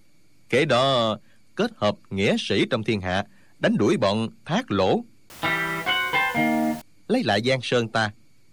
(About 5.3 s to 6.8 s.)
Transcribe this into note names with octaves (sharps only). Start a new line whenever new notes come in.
E3 G3 G4
F#4 C5 F#5
B4 C5 G5 A5
D#3 A#3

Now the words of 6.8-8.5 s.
lấy lại giang sơn ta.